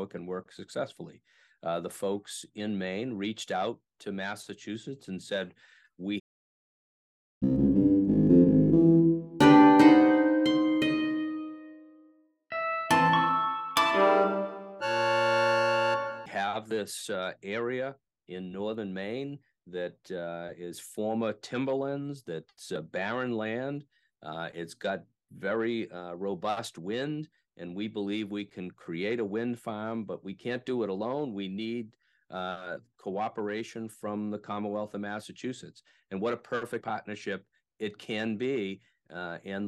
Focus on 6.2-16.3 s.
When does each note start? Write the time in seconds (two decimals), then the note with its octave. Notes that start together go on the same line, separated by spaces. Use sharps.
7.42 C2
7.57 C#2
7.75 G2
8.07 G#1
8.28 F2
8.45 G#1
8.72 E3
9.40 D4 G4 B4
9.79 D#4 C5 F#5
10.46 C6
10.82 D#5
12.52 E5
12.91 E3 C4 A5
13.13 C#6 E6
13.77 E4 A5 D6
13.94 G3 D#4 G#4 A#4
14.81 A#2 C#5 A5 F6 F#6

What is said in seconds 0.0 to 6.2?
it can work successfully. Uh, the folks in Maine reached out to Massachusetts and said, "We